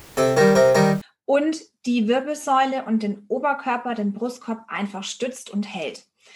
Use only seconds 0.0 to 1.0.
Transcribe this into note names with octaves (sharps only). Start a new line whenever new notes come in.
C3 A4
D#3 G3 A#4
C3 A#4
D#3 G3 A#4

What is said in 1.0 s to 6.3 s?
und die Wirbelsäule und den Oberkörper, den Brustkorb einfach stützt und hält